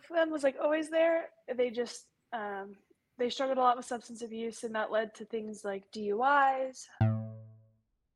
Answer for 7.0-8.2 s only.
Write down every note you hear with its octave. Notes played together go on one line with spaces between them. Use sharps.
A2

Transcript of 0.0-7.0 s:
them was like always there. They just um they struggled a lot with substance abuse and that led to things like DUIs,